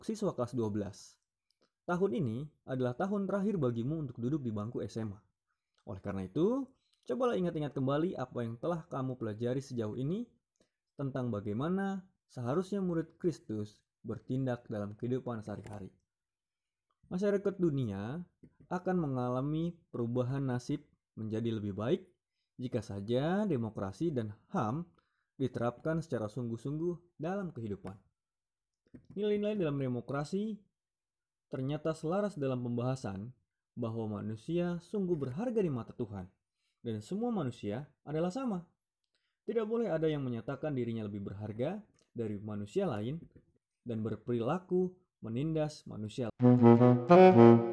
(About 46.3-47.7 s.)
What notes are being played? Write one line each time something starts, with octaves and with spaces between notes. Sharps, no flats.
B2
A#2
B2
F3
F#3
A#2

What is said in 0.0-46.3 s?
siswa kelas 12. Tahun ini adalah tahun terakhir bagimu untuk duduk di bangku SMA. Oleh karena itu, cobalah ingat-ingat kembali apa yang telah kamu pelajari sejauh ini tentang bagaimana seharusnya murid Kristus bertindak dalam kehidupan sehari-hari masyarakat dunia akan mengalami perubahan nasib menjadi lebih baik jika saja demokrasi dan HAM diterapkan secara sungguh-sungguh dalam kehidupan. Nilai-nilai dalam demokrasi ternyata selaras dalam pembahasan bahwa manusia sungguh berharga di mata Tuhan dan semua manusia adalah sama. Tidak boleh ada yang menyatakan dirinya lebih berharga dari manusia lain dan berperilaku menindas manusia